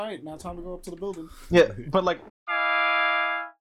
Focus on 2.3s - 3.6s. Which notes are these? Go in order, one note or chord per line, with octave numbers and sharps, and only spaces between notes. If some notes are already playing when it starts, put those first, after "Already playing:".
E4 D#5 F5 G#5 D6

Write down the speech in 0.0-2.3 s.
right, now time to go up to the building. Yeah, but like